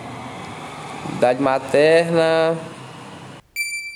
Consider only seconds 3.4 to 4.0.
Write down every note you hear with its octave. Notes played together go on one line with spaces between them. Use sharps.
D7